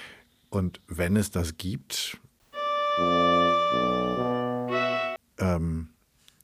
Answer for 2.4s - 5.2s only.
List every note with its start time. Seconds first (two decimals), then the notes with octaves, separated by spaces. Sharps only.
2.55 D5
2.98 F2
3.72 B1
4.18 B2
4.69 F#4 E5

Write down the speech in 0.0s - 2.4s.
Und wenn es das gibt,